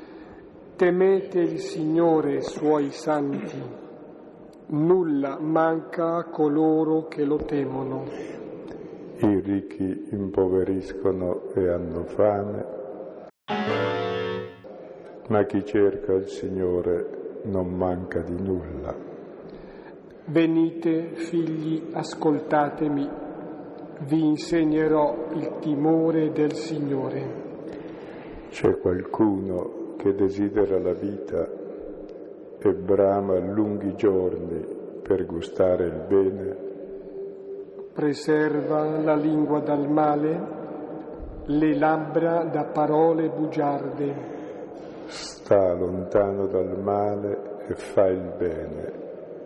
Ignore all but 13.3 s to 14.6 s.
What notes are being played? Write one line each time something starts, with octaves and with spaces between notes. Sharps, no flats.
F#3 G#3 A3 C#4 F#5 G#5
A2 A3 D4 A4 B4 F5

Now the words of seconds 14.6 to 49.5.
ma chi cerca il Signore non manca di nulla. Venite, figli, ascoltatemi, vi insegnerò il timore del Signore. C'è qualcuno che desidera la vita e brama lunghi giorni per gustare il bene preserva la lingua dal male, le labbra da parole bugiarde. Sta lontano dal male e fa il bene,